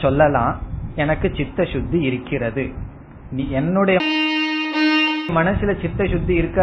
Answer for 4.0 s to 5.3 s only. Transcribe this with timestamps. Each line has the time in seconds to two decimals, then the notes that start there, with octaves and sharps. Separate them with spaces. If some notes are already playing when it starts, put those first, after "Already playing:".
Already playing: D#4
4.73 D#4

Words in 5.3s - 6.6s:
மனசுல சித்த சுத்தி இருக்கா